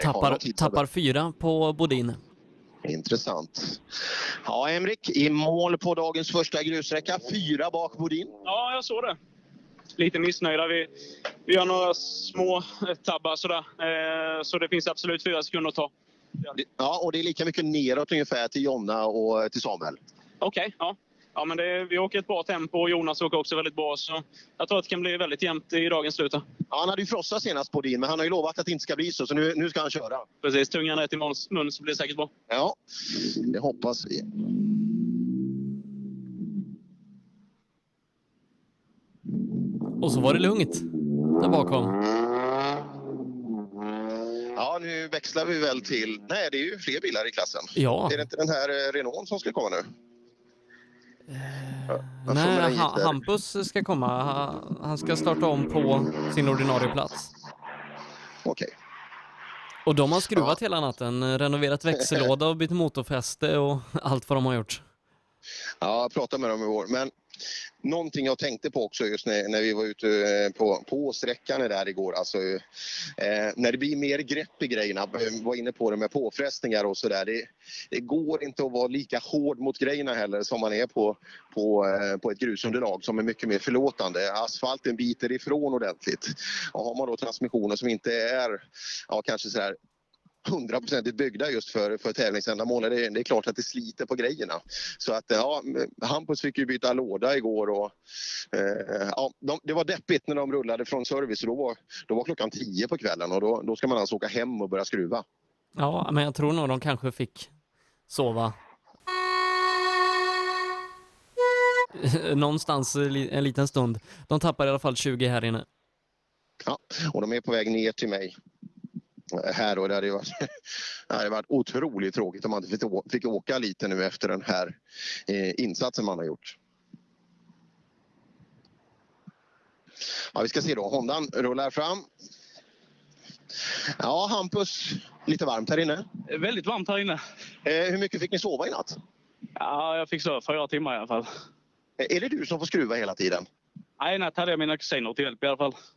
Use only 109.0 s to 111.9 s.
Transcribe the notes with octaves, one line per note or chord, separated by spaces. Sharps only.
F#4
B4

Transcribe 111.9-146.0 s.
någonstans li- en liten stund. De tappar i alla fall 20 här inne. Ja, och de är på väg ner till mig eh, här och det hade varit, det hade varit otroligt tråkigt om man inte fick, åka lite nu efter den här eh, insatsen man har gjort. Ja, vi ska se då. Hondan rullar fram. Ja, Hampus, lite varmt här inne. Väldigt varmt här inne. Eh, hur mycket fick ni sova i natt? Ja, jag fick sova fyra timmar i alla fall. Eh, Är det du som får skruva hela tiden? Nej, i natt hade jag mina kusiner till hjälp i alla fall.